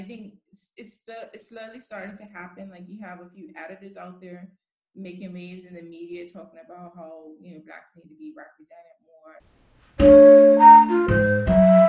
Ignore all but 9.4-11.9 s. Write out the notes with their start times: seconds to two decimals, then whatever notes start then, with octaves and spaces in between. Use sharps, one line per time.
9.99 A3 D4 C#5
10.58 A#5
10.88 F4
11.08 G#2 C5
11.47 F#3 E5